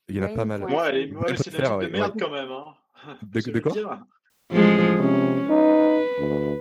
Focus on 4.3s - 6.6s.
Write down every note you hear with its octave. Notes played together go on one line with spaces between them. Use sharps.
A1 F3 G#3 G#4
C3 C#4
D#4 B4
D2